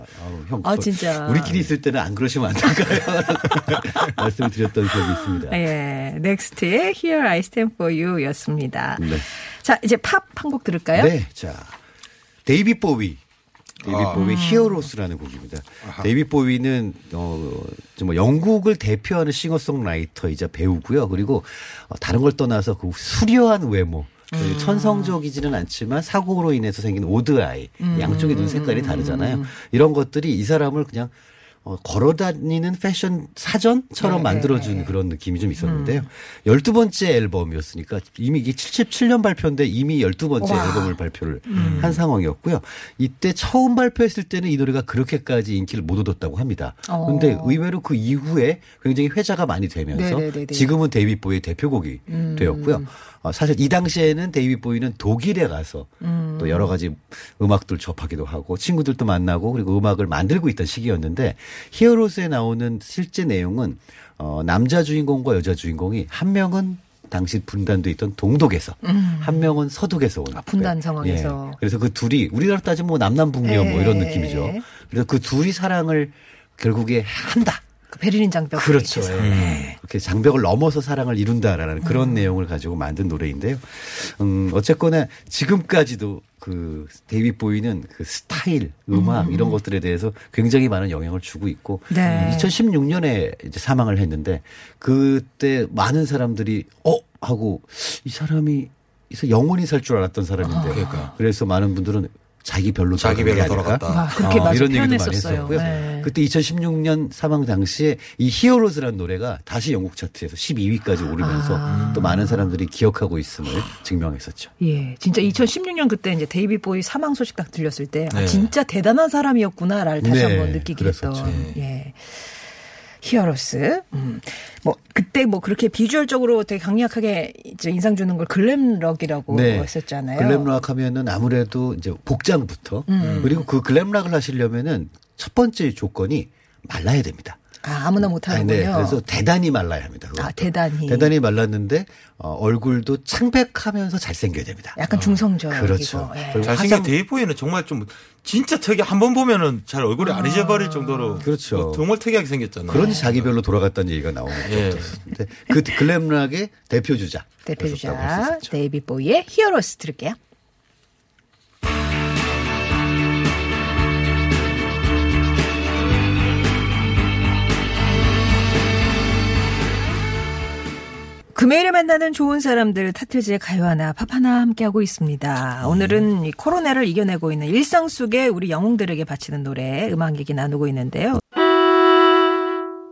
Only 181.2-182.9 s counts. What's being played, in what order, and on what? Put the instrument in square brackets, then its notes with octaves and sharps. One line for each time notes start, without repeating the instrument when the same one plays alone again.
[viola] E4 F#4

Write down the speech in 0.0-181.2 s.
아우, 형, 아, 저- 진짜. 우리끼리 있을 때는 안 그러시면 안 될까요? 말씀을 드렸던 기억이 있습니다. 예. 넥스트의 Here I Stand For You 였습니다. 네. 자, 이제 팝 한 곡 들을까요? 네, 자 데이비드 보위. 데이비드 아. 보위 Heroes라는 곡입니다. 데이비드 보위는 어, 정말 영국을 대표하는 싱어송라이터이자 배우고요. 그리고 어, 다른 걸 떠나서 그 수려한 외모. 그 천성적이지는 않지만 사고로 인해서 생긴 odd eye 양쪽의 눈 색깔이 다르잖아요. 이런 것들이 이 사람을 그냥 어, 걸어 다니는 패션 사전처럼 만들어준 그런 느낌이 좀 있었는데요. 열두 번째 앨범이었으니까 이미 이게 77년 발표인데 이미 열두 번째 앨범을 발표를 한 상황이었고요. 이때 처음 발표했을 때는 이 노래가 그렇게까지 인기를 못 얻었다고 합니다. 어. 그런데 의외로 그 이후에 굉장히 회자가 많이 되면서 네네네네. 지금은 데이비드 보위의 대표곡이 되었고요. 어, 사실 이 당시에는 데이비드 보위는 독일에 가서 또 여러 가지 음악들 접하기도 하고 친구들도 만나고 그리고 음악을 만들고 있던 시기였는데 Heroes에 나오는 실제 내용은 어, 남자 주인공과 여자 주인공이 한 명은 당시 분단돼 있던 동독에서 한 명은 서독에서 온 아, 분단 네. 상황에서. 예. 그래서 그 둘이 우리나라 따지면 뭐 남남북녀 뭐 이런 예. 느낌이죠. 그래서 그 둘이 사랑을 결국에 한다. 그 베를린 장벽. 그렇죠. 예. 이렇게 장벽을 넘어서 사랑을 이룬다라는 그런 음. 내용을 가지고 만든 노래인데요. 음, 어쨌거나 지금까지도 그 데이비드 보위는 그 스타일, 음악 이런 것들에 대해서 굉장히 많은 영향을 주고 있고 네. 2016년에 이제 사망을 했는데 그때 많은 사람들이 어 하고 이 사람이 그래서 영원히 살 줄 알았던 사람인데 그러니까. 그래서 많은 분들은 자기 별로 자기 별로? 돌아갔다. 아, 그렇게 맞아 이런 얘기도 많이. 했었고요. 네. 그때 2016년 사망 당시에 이 히어로즈라는 노래가 다시 영국 차트에서 12위까지 오르면서 아. 또 많은 사람들이 기억하고 있음을 증명했었죠. 예, 진짜 2016년 그때 이제 데이비 보이 사망 소식 딱 들렸을 때, 아, 네. 진짜 대단한 사람이었구나를 다시 네, 한번 느끼게 그랬었죠. 했던, 예. Heroes. 음. 뭐, 그때 뭐 그렇게 비주얼적으로 되게 강력하게 이제 인상 주는 걸 했었잖아요. 네. glam rock 하면은 아무래도 이제 복장부터 음. 그리고 그 glam rock을 하시려면은 첫 번째 조건이 말라야 됩니다. 아, 아무나 못하는군요. 네, 그래서 대단히 말라야 합니다. 그것도. 아, 대단히. 대단히 말랐는데 어, 얼굴도 창백하면서 잘생겨야 됩니다. 약간 중성적이고. 그렇죠. 예. 잘생긴 데이비드 보위는 정말 좀 진짜 특이 한번 보면은 잘 얼굴이 안 잊어버릴 정도로 그렇죠. 뭐 정말 특이하게 생겼잖아요. 그런지 자기별로 돌아갔다는 얘기가 나오는 예. 것같은데 그 glam rock의 대표 주자 대표 주자 데이비드 보위의 Heroes 들을게요. 금요일에 만나는 좋은 사람들 타틀즈의 가요 하나 팝 하나 함께하고 있습니다. 오늘은 이 코로나를 이겨내고 있는 일상 속에 우리 영웅들에게 바치는 노래 음악 얘기 나누고 있는데요.